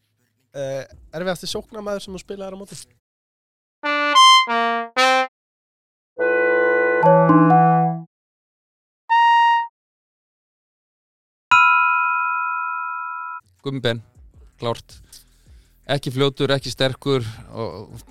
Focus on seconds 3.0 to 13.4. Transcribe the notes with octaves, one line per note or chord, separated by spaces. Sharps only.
D4
C6
A#3
C4
A2 F4 B4
E3 C#5 A5
D4 D#4 C6
F#5
A#5
B5 E6 F6 D#7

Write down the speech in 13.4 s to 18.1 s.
Gumben, klárt ekki fljótur, ekki sterkur og,